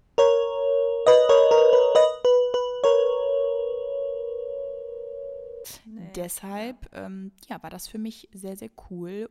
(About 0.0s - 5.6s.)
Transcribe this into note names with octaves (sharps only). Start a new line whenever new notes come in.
A#4 C#5
B4 D#5
A#4 C#5
A#4
B4
B4 D#5
B4
B4
A#4 C#5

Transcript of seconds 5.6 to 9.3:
Nee, Deshalb, ja. Ähm, ja, war das für mich sehr, sehr cool.